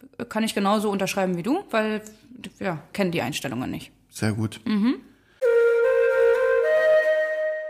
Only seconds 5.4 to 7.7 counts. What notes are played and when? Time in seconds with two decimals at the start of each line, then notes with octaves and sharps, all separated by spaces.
5.42 C5
5.45 A#4
5.83 C5
6.09 A#4
6.35 C5
6.63 D#5
7.03 D#5